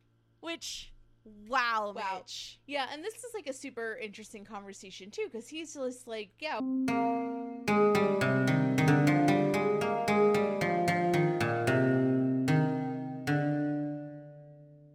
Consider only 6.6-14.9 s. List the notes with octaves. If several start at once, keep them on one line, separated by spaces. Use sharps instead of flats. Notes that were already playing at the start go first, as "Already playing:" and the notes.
Already playing: C4
A#3
G#3
G3
C3
D#3
D#3
D3
F3
G3
G#3
A#3
G#3
G3
F3
F3
D#3
A#2
C3
D#3
D3